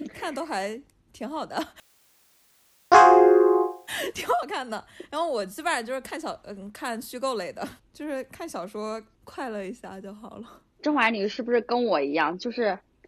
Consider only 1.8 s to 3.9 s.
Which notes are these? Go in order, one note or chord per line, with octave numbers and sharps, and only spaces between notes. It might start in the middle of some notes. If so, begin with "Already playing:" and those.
F4 F#4 G#4 C5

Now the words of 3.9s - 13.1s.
挺好看的。然后我基本上就是看小，嗯，看虚构类的，就是看小说快乐一下就好了。甄嬛，你是不是跟我一样，就是